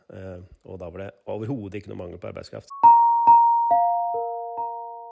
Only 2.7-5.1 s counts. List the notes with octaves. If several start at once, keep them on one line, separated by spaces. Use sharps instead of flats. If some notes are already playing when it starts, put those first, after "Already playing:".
Already playing: C#6
A#5
A#5
F5
A#4
A#5